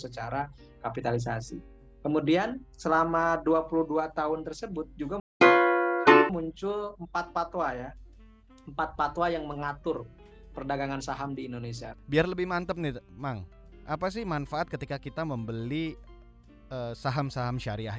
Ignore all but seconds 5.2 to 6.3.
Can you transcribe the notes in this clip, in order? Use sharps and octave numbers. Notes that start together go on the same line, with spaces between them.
F4 B4 C#5
D4 F4 F#4 A4